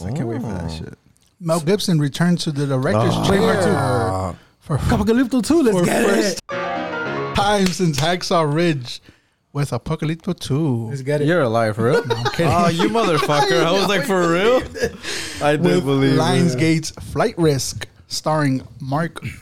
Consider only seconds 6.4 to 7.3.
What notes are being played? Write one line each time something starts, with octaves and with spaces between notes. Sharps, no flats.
B2 F3 C#5 D6
C5 F5 G5
B3 D#4
A#4 B4 A#5 F6
C#3 G#3 F4
C#6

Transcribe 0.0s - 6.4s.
I can't wait for that Oh. shit. Mel Gibson returns to the director's Ah. chair for, Apocalypto 2, let's for get first it.